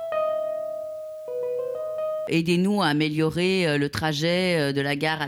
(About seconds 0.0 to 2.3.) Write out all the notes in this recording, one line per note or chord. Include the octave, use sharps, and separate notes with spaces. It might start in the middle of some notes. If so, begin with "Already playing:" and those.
Already playing: E5
D#5
B4
B4
C5
D#5
D#5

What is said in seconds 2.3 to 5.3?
aidez-nous à améliorer euh, le trajet de la gare à